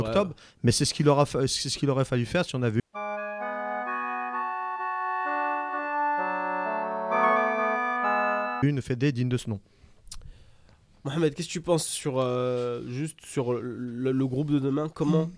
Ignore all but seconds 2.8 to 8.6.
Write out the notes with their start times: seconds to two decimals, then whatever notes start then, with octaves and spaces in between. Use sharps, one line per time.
2.94 G#3 D6
3.17 G#5
3.40 B3 F#5
3.86 F#4 G#5
4.33 F#4 A5
4.79 F#4
5.25 D4
5.72 D4
6.18 F#3
6.65 A3
7.11 B3 D6
7.23 C#6
7.35 D6
7.57 B3
8.03 G#3 E6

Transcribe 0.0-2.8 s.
octobre. Mais c'est ce qu'il aura, fa- c'est ce qu'il aurait fallu faire si on avait